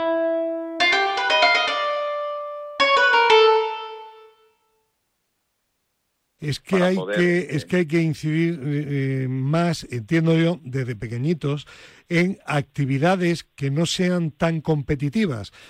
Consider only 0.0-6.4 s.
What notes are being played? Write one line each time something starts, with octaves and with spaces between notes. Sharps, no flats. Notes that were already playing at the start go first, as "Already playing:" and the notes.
Already playing: E4
F4
G4
B4
D#5
F5
D#5
D5
C#5
B4
A#4
A4